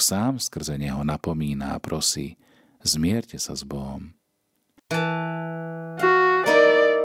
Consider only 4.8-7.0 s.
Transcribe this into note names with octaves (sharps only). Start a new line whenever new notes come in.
E3 A5
F#4 F5
A#3 D#4 E4 D5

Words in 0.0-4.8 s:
sám skrze neho napomína a prosí, zmierte sa s Bohom.